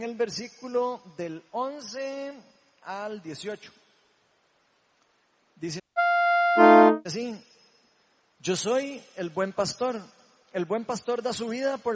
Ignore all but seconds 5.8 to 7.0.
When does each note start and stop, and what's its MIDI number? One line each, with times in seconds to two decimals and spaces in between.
5.97 6.81 77
6.58 6.90 57
6.58 6.93 63
6.58 6.88 65